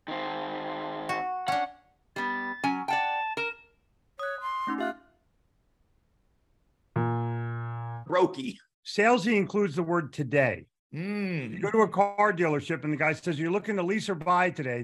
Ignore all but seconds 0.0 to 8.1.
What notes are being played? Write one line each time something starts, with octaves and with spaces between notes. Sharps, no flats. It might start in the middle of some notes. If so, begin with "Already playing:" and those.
D#3 C4
F#4
C#4 D4 F#5
G3 B3 A6
F#3 C#4 G#5
D5 F#5 G5 A5
A#4 E7
C#5 D#6 F#6
C6
A3 C#4 D#4
F4 G4 E5 F#6
A#2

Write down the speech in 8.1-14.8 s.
brokey. Salesy includes the word today. Mm. You go to a car dealership and the guy says, You're looking to lease or buy today.